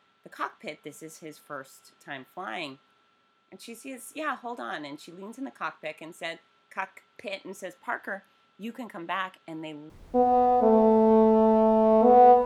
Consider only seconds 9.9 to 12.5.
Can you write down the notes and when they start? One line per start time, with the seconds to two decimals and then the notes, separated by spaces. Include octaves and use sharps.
10.15 B3
10.62 A3
12.04 B3